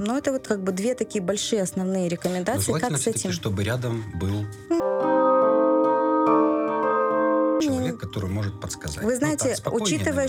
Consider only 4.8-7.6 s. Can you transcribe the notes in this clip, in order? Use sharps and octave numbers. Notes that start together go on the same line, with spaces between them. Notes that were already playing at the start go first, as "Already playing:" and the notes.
Already playing: G3 C5 D5 A5
C4 D#4
A3
D#4
A3 D5
D#4
C5
A3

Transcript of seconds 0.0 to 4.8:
Но это вот как бы две такие большие основные рекомендации. как с этим? чтобы рядом был mm.